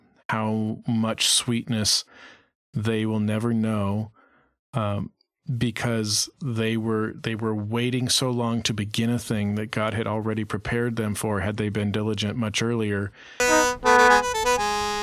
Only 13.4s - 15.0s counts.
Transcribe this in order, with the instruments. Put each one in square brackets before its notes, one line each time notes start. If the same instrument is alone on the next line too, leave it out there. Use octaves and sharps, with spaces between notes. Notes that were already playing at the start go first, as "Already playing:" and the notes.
Already playing: [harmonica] B3 B4
[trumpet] D#4
[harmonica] A3 A4 [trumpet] B3
[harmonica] A3 A4
G#3 G#4
B4
A4
B3 B4
G#3 G#4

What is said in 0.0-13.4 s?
how much sweetness they will never know um, because they were they were waiting so long to begin a thing that God had already prepared them for had they been diligent much earlier.